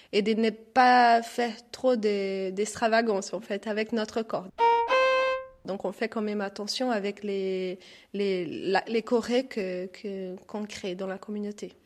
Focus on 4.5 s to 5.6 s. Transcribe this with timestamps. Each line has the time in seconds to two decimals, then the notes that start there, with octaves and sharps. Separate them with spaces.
4.59 A#4
4.88 C5